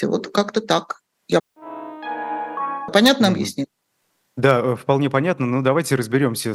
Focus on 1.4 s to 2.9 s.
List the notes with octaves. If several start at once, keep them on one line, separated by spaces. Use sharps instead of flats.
B1 C#3 D#4 E4
E2 A#3 B3 G#5
A#2 F3 C#4 C#6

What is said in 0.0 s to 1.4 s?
Вот как-то так. Я